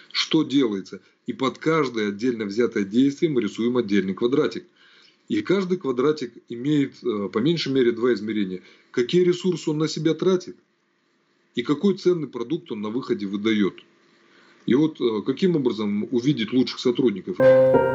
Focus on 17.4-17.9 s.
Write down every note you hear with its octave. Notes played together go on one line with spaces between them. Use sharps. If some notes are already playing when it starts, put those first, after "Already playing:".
Already playing: C3 C5
C3 A#4